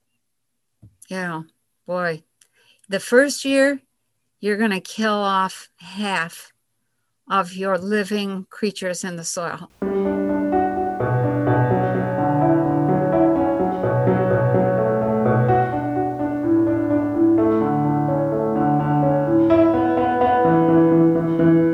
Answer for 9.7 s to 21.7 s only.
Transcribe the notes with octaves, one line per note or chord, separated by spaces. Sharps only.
G3
D4
D4
F#4
F#4
B2
D4
B2
F#3
F#3
D3
E4
D3
F#3
E4
C#4
F#3
B2
F#3
B2
F#3
A3
A3
B2
F#4
D4
F#4
D4
A2
D4
D4
A2
A3
D3
D3
C#4
A3
D3
D3
C#4
A2
E4
B3
B3
B3
E3
E3
E3
E3
E3